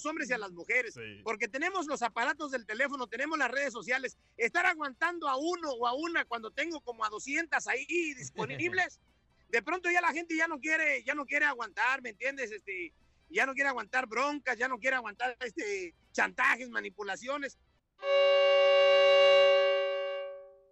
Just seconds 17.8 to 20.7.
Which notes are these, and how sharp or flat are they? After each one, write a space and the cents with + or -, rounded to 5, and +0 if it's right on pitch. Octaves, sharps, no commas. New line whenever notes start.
G4 +0 C#5 +15